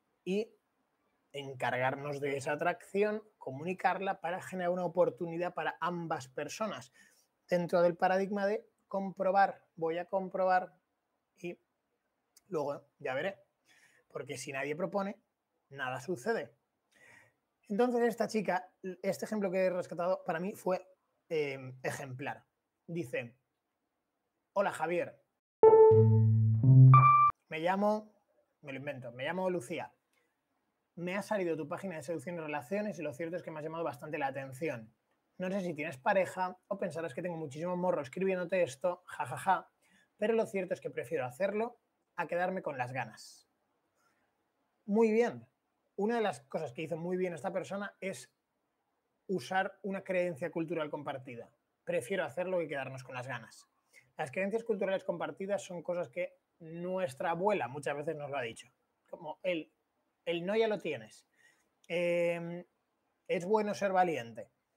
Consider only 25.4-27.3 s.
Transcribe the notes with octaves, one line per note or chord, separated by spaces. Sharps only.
A4
A2
C3
D6